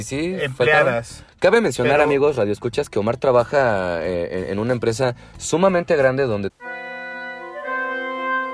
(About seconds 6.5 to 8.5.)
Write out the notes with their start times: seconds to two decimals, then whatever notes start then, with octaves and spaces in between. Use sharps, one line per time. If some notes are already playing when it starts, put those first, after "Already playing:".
6.62 F3 B3 B4
6.88 F3
7.13 B3
7.38 F4
7.54 D5
7.64 B3 C4 C5
7.89 B3
8.15 F4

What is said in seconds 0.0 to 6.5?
sí, faltaron- Empleadas. Cabe mencionar, Pero- amigos, Radio Escuchas, que Omar trabaja eh, en- una empresa sumamente grande donde